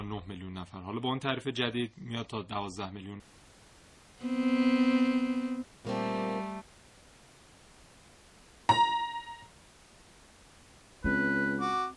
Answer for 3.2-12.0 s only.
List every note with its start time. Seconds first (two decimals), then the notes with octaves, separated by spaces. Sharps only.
4.23 B3 C4
5.85 A#2 G3 A3 A#3 C4
8.69 A#5
11.04 C#2 C4 B4
11.60 F#4 D6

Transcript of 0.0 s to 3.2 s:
9 میلیون نفر. حالا با اون تعریف جدید میاد تا 12 میلیون